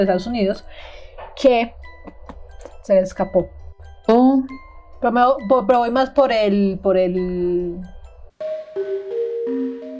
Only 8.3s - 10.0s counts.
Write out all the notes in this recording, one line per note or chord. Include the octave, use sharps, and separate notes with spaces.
D#5
G4
A#4
C4
D#5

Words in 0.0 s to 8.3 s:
de Estados Unidos, que se le escapó. o Pero, me voy más por el, por el,